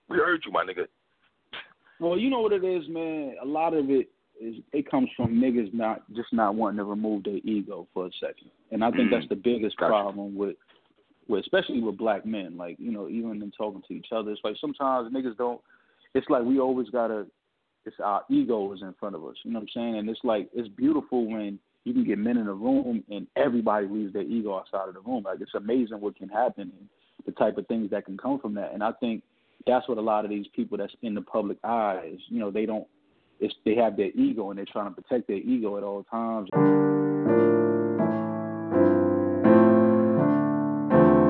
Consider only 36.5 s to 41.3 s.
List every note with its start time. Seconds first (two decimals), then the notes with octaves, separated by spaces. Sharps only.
36.52 D3 G3 A#3 D4
37.26 A2 F3 A#3 D4
37.98 A2 E3 A3 E4
38.71 G2 F3 C4 E4
39.44 A2 F3 A3 C4 E4
40.17 D3 A3 D4
40.90 E2 D3 F3 A3 C4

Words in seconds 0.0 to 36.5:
We heard you, my nigga. Well, you know what it is, man. A lot of it is it comes from niggas not just not wanting to remove their ego for a second, and I think Mm. that's the biggest Gotcha. problem with, with especially with black men. Like you know, even in talking to each other, it's like sometimes niggas don't. It's like we always gotta. It's our ego is in front of us. You know what I'm saying? And it's like it's beautiful when you can get men in a room and everybody leaves their ego outside of the room. Like it's amazing what can happen and the type of things that can come from that. And I think that's what a lot of these people that's in the public eye is. You know, they don't. It's they have their ego and they're trying to protect their ego at all times,